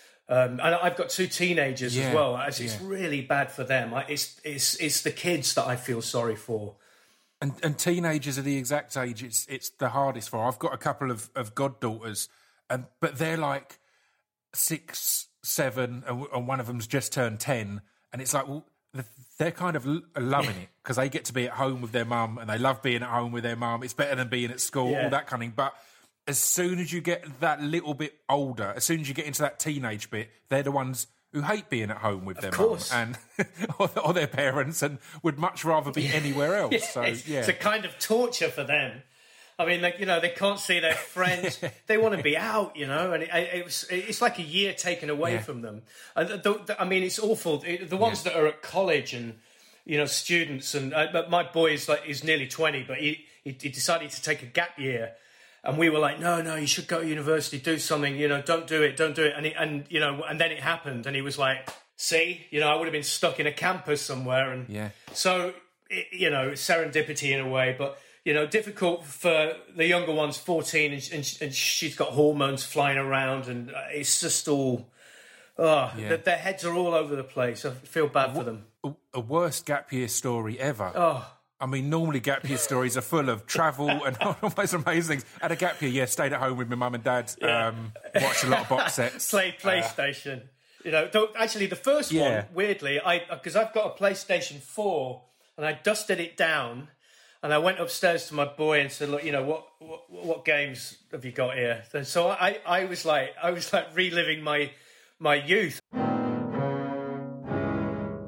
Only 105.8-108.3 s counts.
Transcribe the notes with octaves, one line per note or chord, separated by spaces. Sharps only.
G2 A#2 D#3 A3 B3 C4
C#3 B3
C#2 G2 A#2 E3 G#3 C#4